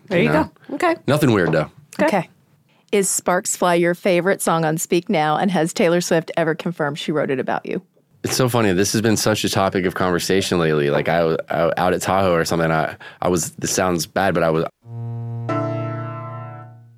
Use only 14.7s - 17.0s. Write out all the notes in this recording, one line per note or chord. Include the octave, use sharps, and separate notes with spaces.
A#2
D3 E4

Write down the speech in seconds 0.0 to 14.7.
There you, know? go. Okay. Nothing weird though. Okay. Is Sparks Fly your favorite song on Speak Now? And has Taylor Swift ever confirmed she wrote it about you? It's so funny. This has been such a topic of conversation lately. Like I was out at Tahoe or something. I, I was. This sounds bad, but I was.